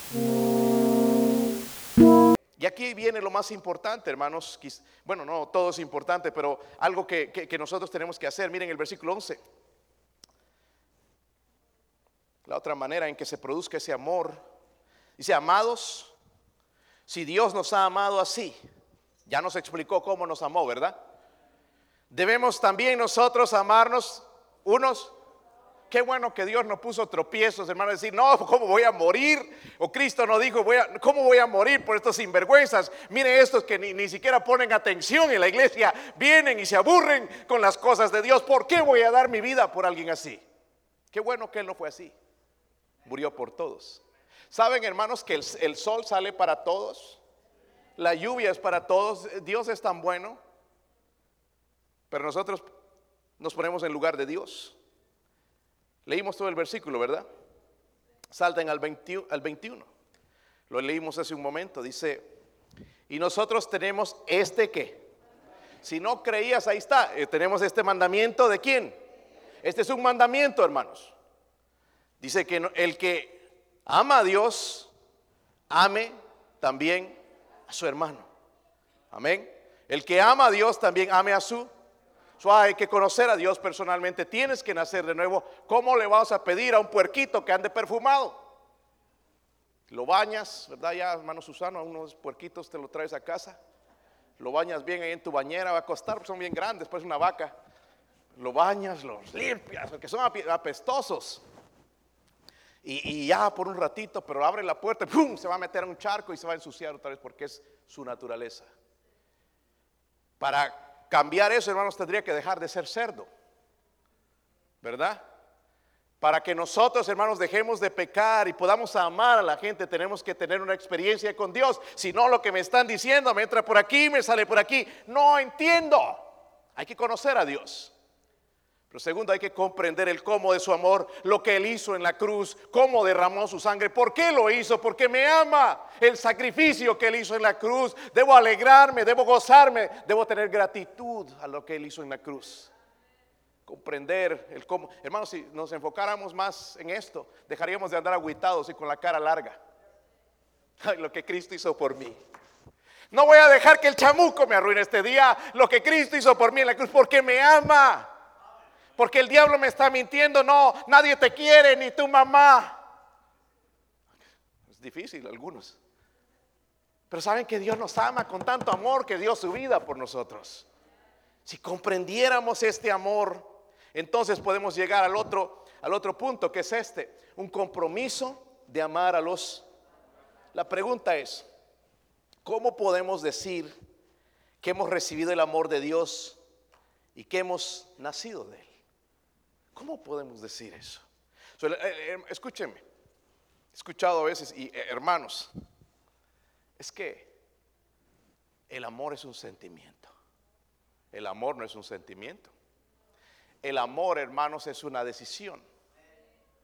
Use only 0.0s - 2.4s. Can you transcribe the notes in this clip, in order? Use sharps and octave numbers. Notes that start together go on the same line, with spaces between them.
C3 A#3
A#3 E4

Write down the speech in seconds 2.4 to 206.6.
Y aquí viene lo más importante, hermanos. Bueno, no, todo es importante, pero algo que, que nosotros tenemos que hacer. Miren el versículo 11. La otra manera en que se produzca ese amor. Dice, amados, si Dios nos ha amado así, ya nos explicó cómo nos amó, ¿verdad? Debemos también nosotros amarnos unos. Qué bueno que Dios no puso tropiezos, hermano, decir, no, ¿cómo voy a morir? O Cristo no dijo, voy a, ¿cómo voy a morir por estos sinvergüenzas? Miren estos que ni, ni siquiera ponen atención en la iglesia, vienen y se aburren con las cosas de Dios. ¿Por qué voy a dar mi vida por alguien así? Qué bueno que Él no fue así murió por todos. ¿Saben, hermanos, que el, sol sale para todos? La lluvia es para todos. Dios es tan bueno. Pero nosotros nos ponemos en lugar de Dios. Leímos todo el versículo, ¿verdad? Salten al, al 21. Lo leímos hace un momento. Dice, Y nosotros tenemos este que. Si no creías, ahí está. Eh, tenemos este mandamiento de quién. Este es un mandamiento, hermanos. Dice que el que ama a Dios, ame también a su hermano. Amén. El que ama a Dios también ame a su. So, hay que conocer a Dios personalmente. Tienes que nacer de nuevo. ¿Cómo le vas a pedir a un puerquito que ande perfumado? Lo bañas, ¿verdad? Ya, hermano Susano, a unos puerquitos te lo traes a casa. Lo bañas bien ahí en tu bañera, va a costar, porque son bien grandes, pues una vaca. Lo bañas, los limpias, porque son apestosos. Y, ya por un ratito, pero abre la puerta, ¡pum! se va a meter en un charco y se va a ensuciar otra vez porque es su naturaleza. Para cambiar eso, hermanos, tendría que dejar de ser cerdo. ¿Verdad? Para que nosotros, hermanos, dejemos de pecar y podamos amar a la gente, tenemos que tener una experiencia con Dios. Si no, lo que me están diciendo me entra por aquí, me sale por aquí. No entiendo. Hay que conocer a Dios. Pero segundo, hay que comprender el cómo de su amor, lo que Él hizo en la cruz, cómo derramó su sangre, por qué lo hizo, porque me ama, el sacrificio que Él hizo en la cruz. Debo alegrarme, debo gozarme, debo tener gratitud a lo que Él hizo en la cruz comprender el cómo. Hermanos, si nos enfocáramos más en esto, dejaríamos de andar aguitados y con la cara larga. Ay, lo que Cristo hizo por mí. No voy a dejar que el chamuco me arruine este día. Lo que Cristo hizo por mí en la cruz, porque me ama. Porque el diablo me está mintiendo. No, nadie te quiere, ni tu mamá. Es difícil, algunos. Pero saben que Dios nos ama con tanto amor que dio su vida por nosotros. Si comprendiéramos este amor, entonces podemos llegar al otro, al otro punto que es este, un compromiso de amar a los... La pregunta es, ¿cómo podemos decir que hemos recibido el amor de Dios y que hemos nacido de Él? ¿Cómo podemos decir eso? Eh, escúchenme, he escuchado a veces, y eh, hermanos, es que el amor es un sentimiento. El amor no es un sentimiento. El amor, hermanos, es una decisión.